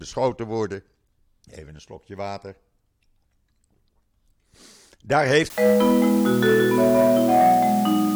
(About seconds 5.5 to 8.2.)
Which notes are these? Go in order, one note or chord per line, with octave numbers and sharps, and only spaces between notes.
G#3 B4 D#5
B3 E4
G#3 E4
B2 F#4
F#4 A4
E4
F#4
B3
C#5 E5
B3 C#5 E5
E4
D#5 F#5
F#3
G#3
D#4